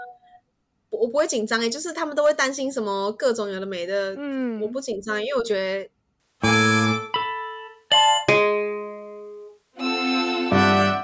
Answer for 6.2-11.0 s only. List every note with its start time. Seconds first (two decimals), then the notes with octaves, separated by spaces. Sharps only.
6.44 A2 A#3 A4 G#5 D6
7.14 A4 B5
7.92 D5 F5 A5 C6 F#7
8.28 G#3
9.79 C4 F4 A4 F#5 E6
10.52 G2 D5 E5 F#5 G6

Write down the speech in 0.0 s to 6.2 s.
我不会紧张哎，就是他们都会担心什么各种有的没的。嗯，我不紧张，因为我觉得